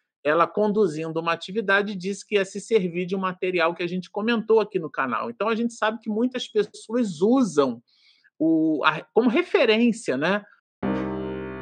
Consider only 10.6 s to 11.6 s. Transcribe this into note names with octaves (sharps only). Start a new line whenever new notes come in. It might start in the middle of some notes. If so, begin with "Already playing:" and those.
C2 C3 G3 C4 D#4 A#4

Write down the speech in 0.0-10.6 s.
ela conduzindo uma atividade disse que ia se servir de um material que a gente comentou aqui no canal. Então a gente sabe que muitas pessoas usam o, a, como referência, né,